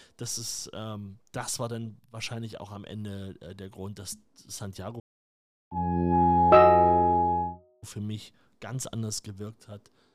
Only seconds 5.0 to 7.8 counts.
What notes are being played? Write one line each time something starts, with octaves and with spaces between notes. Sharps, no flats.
F2 G#5
F#4 D#5 E6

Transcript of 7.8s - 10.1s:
für mich ganz anders gewirkt hat,